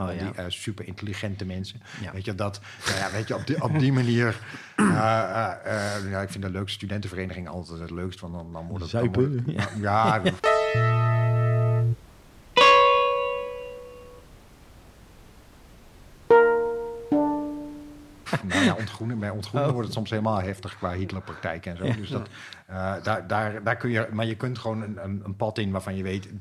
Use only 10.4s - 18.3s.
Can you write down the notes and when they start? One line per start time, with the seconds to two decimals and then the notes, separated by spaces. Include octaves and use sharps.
10.44 A4 D#5 E5
10.74 A#2
12.57 B4 C#5
16.31 A#4
17.12 D4